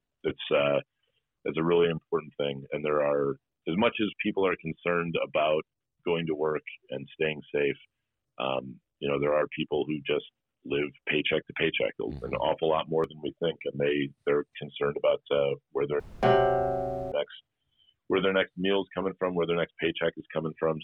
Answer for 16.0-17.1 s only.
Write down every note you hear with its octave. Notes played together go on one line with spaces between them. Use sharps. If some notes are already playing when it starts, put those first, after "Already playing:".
C3 F#3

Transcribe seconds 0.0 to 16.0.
it's uh, it's a really important thing. And there are as much as people are concerned about going to work and staying safe, um, you know, there are people who just live paycheck to paycheck, mm-hmm. an awful lot more than we think, and they they're concerned about uh, where their